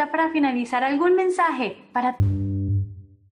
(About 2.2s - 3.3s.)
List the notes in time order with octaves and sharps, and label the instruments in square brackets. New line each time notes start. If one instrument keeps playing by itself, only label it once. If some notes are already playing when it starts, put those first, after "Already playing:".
Already playing: [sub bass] G2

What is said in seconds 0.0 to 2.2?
ya para finalizar algún mensaje para